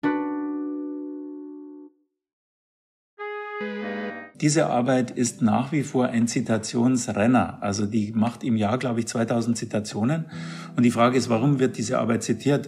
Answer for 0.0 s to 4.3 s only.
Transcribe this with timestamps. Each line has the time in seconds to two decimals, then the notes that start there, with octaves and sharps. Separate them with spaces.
0.03 D4 F#4 B4
3.19 G#4
3.61 G#3 B4
3.82 G2 A#3 D#4